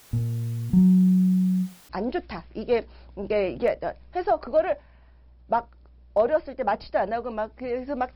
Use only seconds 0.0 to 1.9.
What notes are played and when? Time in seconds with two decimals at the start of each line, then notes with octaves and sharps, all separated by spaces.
0.13 A#2
0.73 F#3